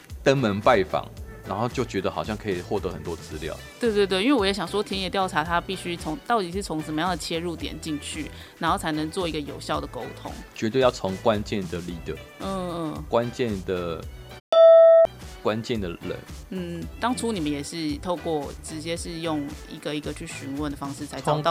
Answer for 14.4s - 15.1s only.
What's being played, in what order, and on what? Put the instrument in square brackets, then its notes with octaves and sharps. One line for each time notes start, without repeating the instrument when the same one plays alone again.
[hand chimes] E5